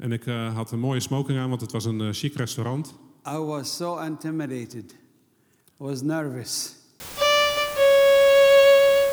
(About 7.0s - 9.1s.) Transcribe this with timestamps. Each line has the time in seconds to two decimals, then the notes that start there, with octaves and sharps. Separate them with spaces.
7.18 D5
7.77 C#5